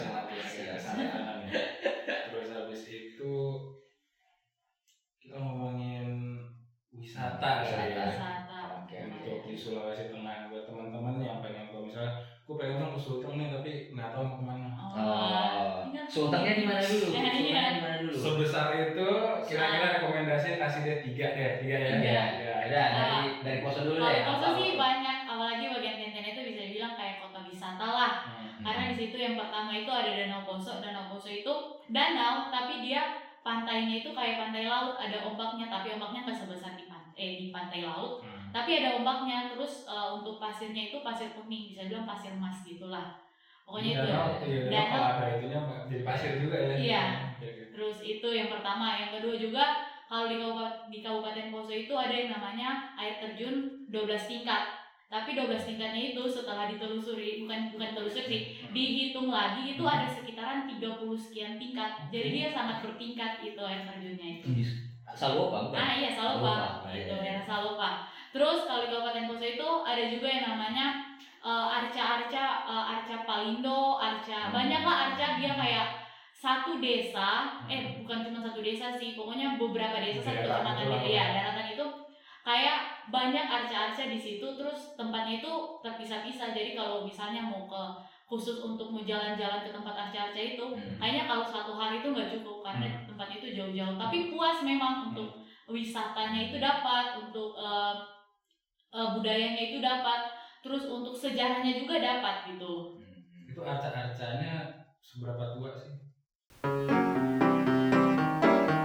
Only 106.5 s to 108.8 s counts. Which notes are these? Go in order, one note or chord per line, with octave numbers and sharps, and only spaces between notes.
C#3
F#3 A#3 C#4
C3
E3 G3 C4
C3
E3 G3 C4
D#3
G3 A#3 C#4 E4
D#3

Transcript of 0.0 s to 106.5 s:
sangat ya ya. Terus habis itu kita ngomongin wisata kali ya. Wisata. Oke, untuk di Sulawesi Tengah aku pengen dong ke Sulteng nih tapi nggak tahu mau ke mana. oh ingat. sultengnya di mana dulu Iya, sultengnya iya. di mana dulu Sebesar itu kira-kira rekomendasi kasih dia tiga deh, tiga ya. Tiga. Ya, Ada dari dari poso dulu Kalau deh. Poso Apa? sih banyak, apalagi bagian Tenten itu bisa dibilang kayak kota wisata lah. Hmm. Karena di situ yang pertama itu ada Danau Poso. Danau Poso itu danau, tapi dia pantainya itu kayak pantai laut, ada ombaknya, tapi ombaknya nggak sebesar di pantai, eh, di pantai laut. Hmm. Tapi ada ombaknya. Terus eh, untuk pasirnya itu pasir kuning, bisa bilang pasir emas gitulah. Pokoknya itu. Danau, iya, danau Danau. kalau ada itunya jadi pasir juga ya. Iya. Oke, oke. Terus itu yang pertama, yang kedua juga kalau di Kabupaten, di Kabupaten Poso itu ada yang namanya air terjun 12 tingkat. Tapi 12 tingkatnya itu setelah ditelusuri, bukan bukan telusuri sih, dihitung lagi itu ada sekitaran 30 sekian tingkat. Jadi dia sangat bertingkat itu air terjunnya itu. Salopa bukan? Ah iya Salopa, Salopa, itu iya. daerah Salopa. Terus kalau di Kabupaten Poso itu ada juga yang namanya eh, arca-arca, eh, arca Palindo, arca Hmm. banyak lah arca dia kayak satu desa, eh bukan cuma satu desa sih, pokoknya beberapa desa satu kecamatan ya daratan itu kayak banyak arca-arca di situ, terus tempatnya itu terpisah-pisah. Jadi kalau misalnya mau ke khusus untuk mau jalan-jalan ke tempat arca-arca itu, Hmm. kayaknya kalau satu hari itu nggak cukup karena tempatnya itu jauh-jauh. Tapi puas memang untuk wisatanya itu dapat, untuk eh, eh, budayanya itu dapat, terus untuk sejarahnya juga dapat gitu. Hmm. Itu arca-arcanya seberapa tua sih?